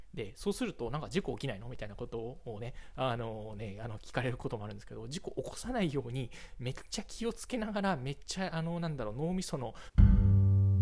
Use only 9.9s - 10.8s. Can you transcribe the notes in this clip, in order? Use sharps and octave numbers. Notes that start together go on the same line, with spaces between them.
G2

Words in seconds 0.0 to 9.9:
で、そうすると、なんか事故起きないの？みたいなことをね、あのね、あの、聞かれることもあるんですけど、事故起こさないように、めっちゃ気をつけながら、めっちゃ、あの、なんだろう、脳みその